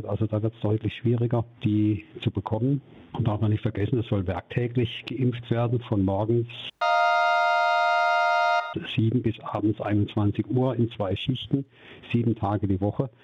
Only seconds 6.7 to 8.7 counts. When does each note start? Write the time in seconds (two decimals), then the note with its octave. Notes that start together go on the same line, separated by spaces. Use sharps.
6.81 D#5 F5 A#5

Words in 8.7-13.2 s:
7 bis abends 21 Uhr in zwei Schichten, sieben Tage die Woche.